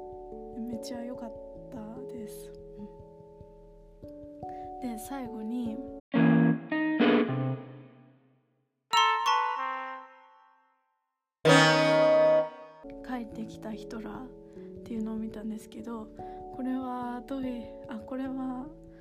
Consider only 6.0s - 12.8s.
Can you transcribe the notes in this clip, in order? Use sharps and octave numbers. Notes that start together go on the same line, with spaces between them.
E3 A#3 C#4
D#4
A#3 B3 D4 G#4 A4 B4
C3
A4 A#5 C6 E6
B4 A5 C6 C#6
C4
D#3 B3 C#4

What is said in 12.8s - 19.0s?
帰ってきたヒトラーっていうのを見たんですけどこれはどういあこれは